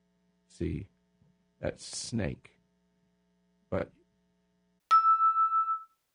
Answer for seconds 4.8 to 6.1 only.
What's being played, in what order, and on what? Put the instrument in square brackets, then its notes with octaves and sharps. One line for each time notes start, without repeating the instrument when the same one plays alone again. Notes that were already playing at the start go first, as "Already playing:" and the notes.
[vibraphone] E6